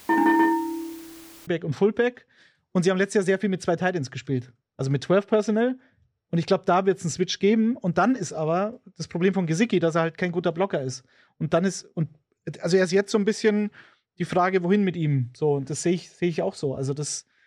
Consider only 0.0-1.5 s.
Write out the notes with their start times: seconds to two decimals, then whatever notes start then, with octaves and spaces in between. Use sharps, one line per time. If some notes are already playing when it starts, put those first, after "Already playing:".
0.09 E4
0.18 D4
0.26 E4
0.39 E4